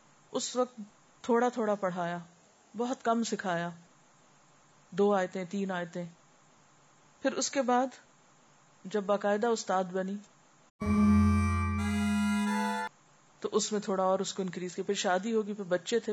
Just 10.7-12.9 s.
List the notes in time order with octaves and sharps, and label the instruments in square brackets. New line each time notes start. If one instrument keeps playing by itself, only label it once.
[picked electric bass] F2 A3 [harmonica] F3 D6 [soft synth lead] G#3
[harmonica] G#4 F5 B5
B4 F5 A5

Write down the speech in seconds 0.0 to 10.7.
اس وقت تھوڑا تھوڑا پڑھایا، بہت کم سکھایا۔ دو آیتیں، تین آیتیں۔ پھر اس کے بعد جب باقاعدہ استاد بنی،